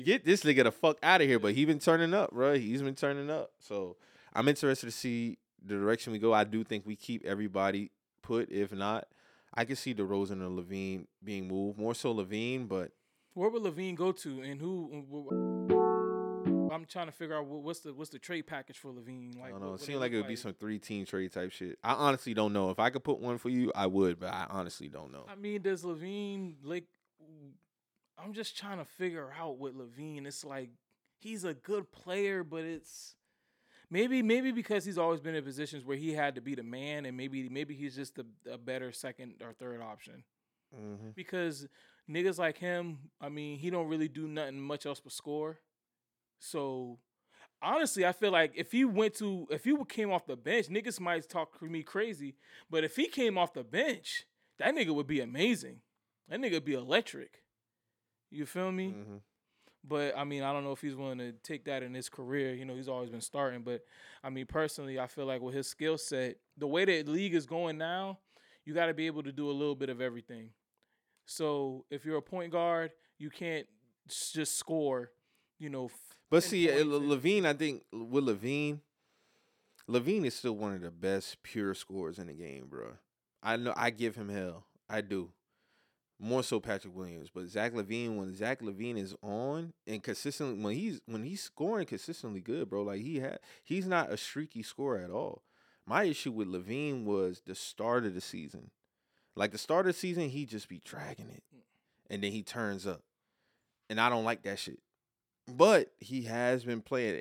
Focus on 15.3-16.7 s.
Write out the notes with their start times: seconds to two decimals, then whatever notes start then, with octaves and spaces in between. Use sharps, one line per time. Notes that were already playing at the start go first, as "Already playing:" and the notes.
Already playing: F#3 B3 E4 A4
15.69 A3 F#4 A4
16.45 F#3 C#4 E4